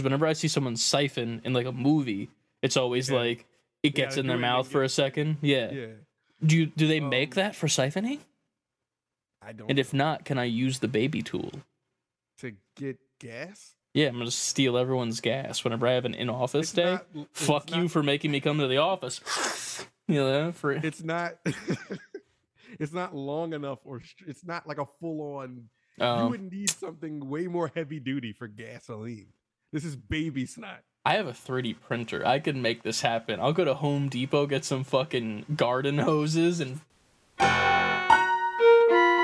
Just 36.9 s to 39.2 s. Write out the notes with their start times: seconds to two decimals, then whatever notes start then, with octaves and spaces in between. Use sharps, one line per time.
37.40 F1 F#4 G5
38.10 A#5 F#6
38.59 A#4
38.89 F4 B5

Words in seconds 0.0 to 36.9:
whenever I see someone siphon in like a movie, it's always Yeah. like it gets gotta in their mouth for a second. Yeah. Yeah. Do you do they make Um, that for siphoning? I don't. And if not, can I use the baby tool? to get gas, Yeah, I'm gonna steal everyone's gas whenever I have an in-office day. not- Fuck you not- for making me come to the office. you know, for it's not. it's not long enough, or it's not like a full on. you um, would need something way more heavy duty for gasoline. This is baby snot. I have a 3D printer. I can make this happen. I'll go to Home Depot, get some fucking garden hoses, and